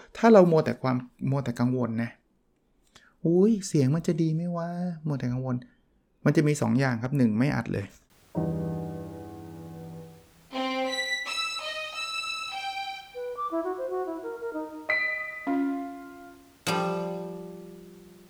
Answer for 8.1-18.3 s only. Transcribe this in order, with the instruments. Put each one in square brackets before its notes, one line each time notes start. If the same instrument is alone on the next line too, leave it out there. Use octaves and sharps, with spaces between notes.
[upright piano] E2 G2 D#4
[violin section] C4
B6
E6
D#5
E6
G5
[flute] B4
D6
E4
F#4
C5
F#4
E4
A#4
A#4
D#4
[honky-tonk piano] D#5 B6 D7
[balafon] C#4 [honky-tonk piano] F4
[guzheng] F3 G3